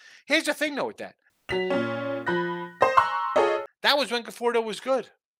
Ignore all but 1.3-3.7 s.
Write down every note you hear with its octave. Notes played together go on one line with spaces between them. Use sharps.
F#3 B6 F7
A#2 C#4
F3 B5 F#6 A#6
C5 D#6 A#6
G#5 A#5 C6 C#6 E6 F#6
F4 G#4 A4 C#5 D#5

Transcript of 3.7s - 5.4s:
That was when Conforto was good.